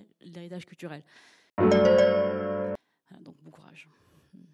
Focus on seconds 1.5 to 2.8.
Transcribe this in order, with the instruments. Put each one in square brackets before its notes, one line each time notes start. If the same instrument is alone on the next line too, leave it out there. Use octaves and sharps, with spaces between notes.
[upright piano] G2 F#3 A3
[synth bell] D5
C5
D5